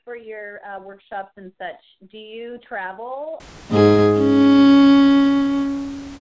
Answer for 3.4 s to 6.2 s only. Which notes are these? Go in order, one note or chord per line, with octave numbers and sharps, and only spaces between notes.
G#2 G#4
C#4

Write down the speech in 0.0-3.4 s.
for your uh, workshops and such? Do you travel?